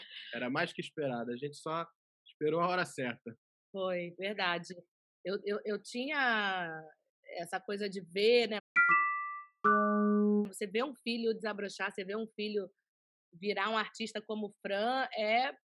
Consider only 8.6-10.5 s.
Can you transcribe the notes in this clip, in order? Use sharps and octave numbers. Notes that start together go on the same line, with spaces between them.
F6 B6 D7
D6 B6 E7
G#3 D6 E6 F#6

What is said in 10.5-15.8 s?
Você vê um filho desabrochar, você vê um filho virar um artista como o Fran, é,